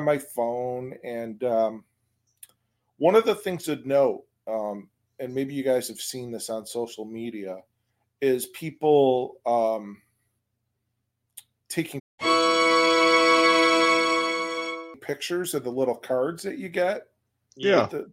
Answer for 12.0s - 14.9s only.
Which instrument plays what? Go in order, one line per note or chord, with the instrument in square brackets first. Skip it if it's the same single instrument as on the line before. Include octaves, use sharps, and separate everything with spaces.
[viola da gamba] E4 B4 [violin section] C#6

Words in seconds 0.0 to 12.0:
on my phone. And um, one of the things to note, um, and maybe you guys have seen this on social media, is people um, taking